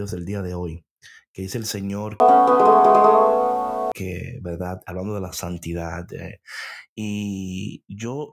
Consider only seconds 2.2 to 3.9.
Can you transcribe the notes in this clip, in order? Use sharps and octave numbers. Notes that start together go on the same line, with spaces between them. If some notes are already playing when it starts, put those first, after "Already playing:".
Already playing: A3 B3
C#4
B3
G#3
A3
G#3
G#3
A3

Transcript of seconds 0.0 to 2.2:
Dios del día de hoy, que dice el Señor